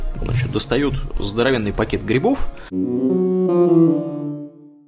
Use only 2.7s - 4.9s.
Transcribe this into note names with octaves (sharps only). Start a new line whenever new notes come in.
F#2
B2
C3
F#3
F3
E3
D3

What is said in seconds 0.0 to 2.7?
значит, достает здоровенный пакет грибов